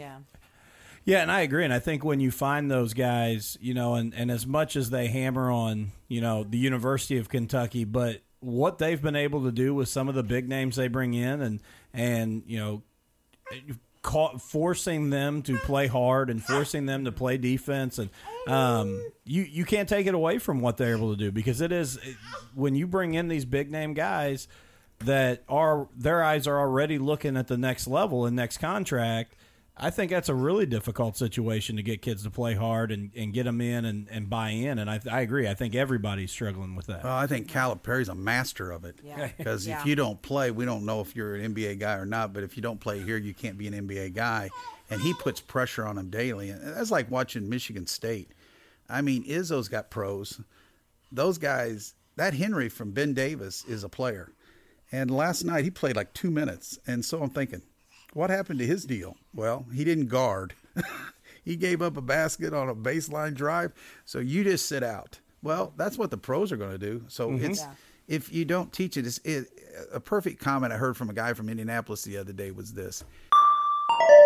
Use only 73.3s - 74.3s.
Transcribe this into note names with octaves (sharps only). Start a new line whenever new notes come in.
D6
A#5
E5
D5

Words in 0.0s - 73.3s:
Yeah. Yeah, and I agree. And I think when you find those guys, you know, and, and as much as they hammer on, you know, the University of Kentucky, but what they've been able to do with some of the big names they bring in and, and you know, ca- forcing them to play hard and forcing them to play defense and um, you you can't take it away from what they're able to do because it is when you bring in these big name guys that are their eyes are already looking at the next level and next contract I think that's a really difficult situation to get kids to play hard and, and get them in and, and buy in. And I, I agree. I think everybody's struggling with that. Well, I think Calipari's a master of it. Yeah. Because Yeah. if you don't play, we don't know if you're an NBA guy or not. But if you don't play here, you can't be an NBA guy. And he puts pressure on them daily. And that's like watching Michigan State. I mean, Izzo's got pros. those guys, that Henry from Ben Davis is a player. And last night he played like two minutes. And so I'm thinking, what happened to his deal? Well, he didn't guard. he gave up a basket on a baseline drive. So you just sit out. Well, that's what the pros are going to do. So mm-hmm. it's. Yeah if you don't teach it, it's it, a perfect comment I heard from a guy from Indianapolis the other day was this: